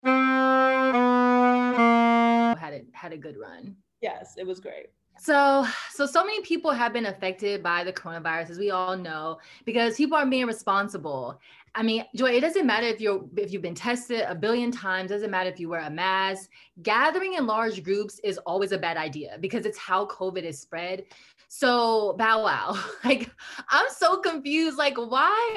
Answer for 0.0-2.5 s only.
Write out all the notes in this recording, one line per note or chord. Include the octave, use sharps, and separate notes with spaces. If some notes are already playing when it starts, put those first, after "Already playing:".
C4
B3
B3
A#3